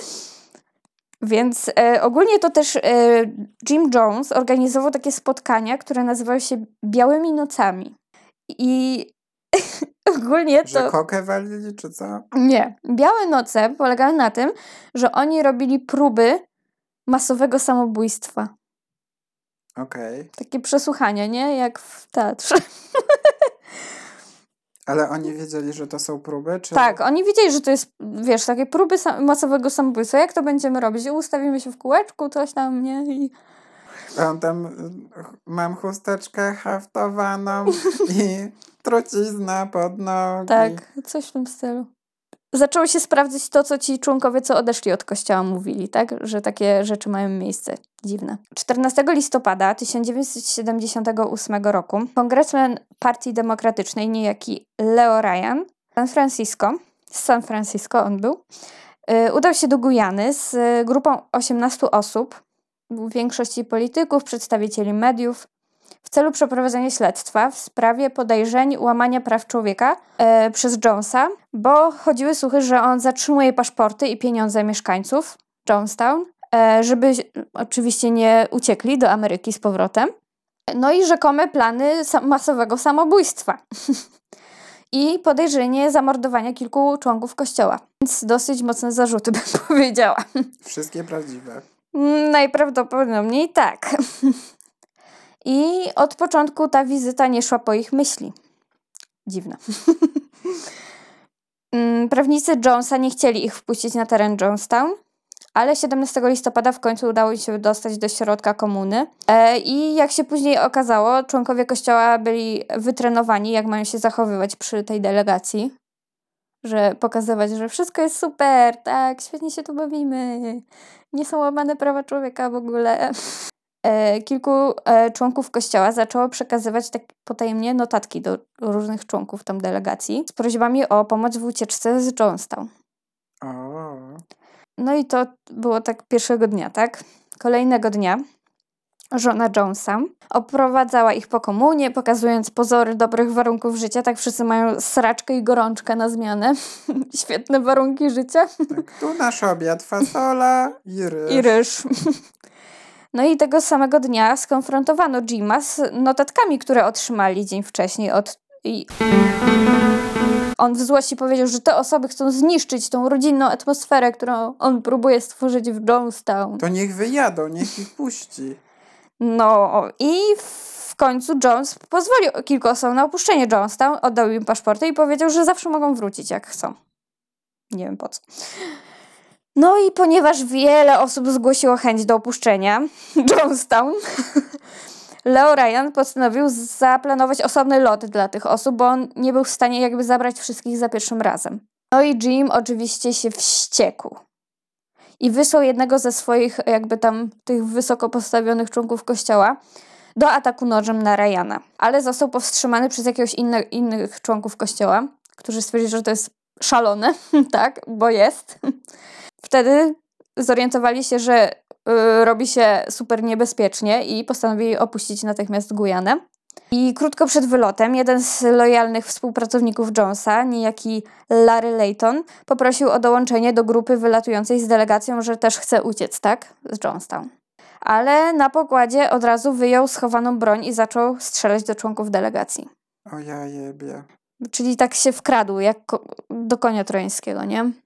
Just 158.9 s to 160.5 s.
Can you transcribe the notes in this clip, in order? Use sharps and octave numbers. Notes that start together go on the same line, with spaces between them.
A3
G3
B3
A3
B3
A3
B3
A3
B3